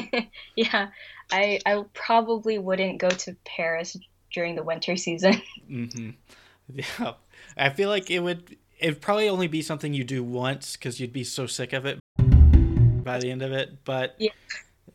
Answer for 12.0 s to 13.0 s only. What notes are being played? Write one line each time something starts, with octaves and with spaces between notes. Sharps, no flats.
C3
D2
E4
B2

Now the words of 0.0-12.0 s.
yeah, I I probably wouldn't go to Paris during the winter season. hmm Yeah, I feel like it would. It'd probably only be something you do once because you'd be so sick of it